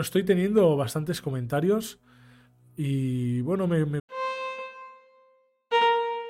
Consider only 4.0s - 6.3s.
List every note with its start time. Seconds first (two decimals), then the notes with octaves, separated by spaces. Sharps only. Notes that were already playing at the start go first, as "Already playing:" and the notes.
4.12 C5
5.72 A#4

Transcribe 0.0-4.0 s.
estoy teniendo bastantes comentarios y bueno, me,